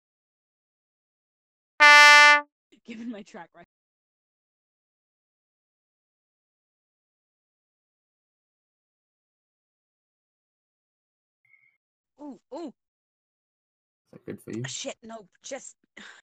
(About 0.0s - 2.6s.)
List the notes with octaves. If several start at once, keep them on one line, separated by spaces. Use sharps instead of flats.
D4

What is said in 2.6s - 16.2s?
Given my track record. Ooh, ooh. Is that good for you? Shit, no, just,